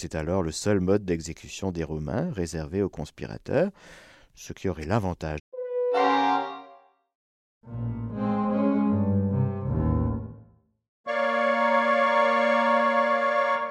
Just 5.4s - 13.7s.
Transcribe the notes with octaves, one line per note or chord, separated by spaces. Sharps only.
B4
C#4 G4 A#4 F5 F#5 C6
A1 A#2
G#3 C4
G#3 C#4
G2
C3
A1 D#2
A#3 C#5 D5 F5 C#6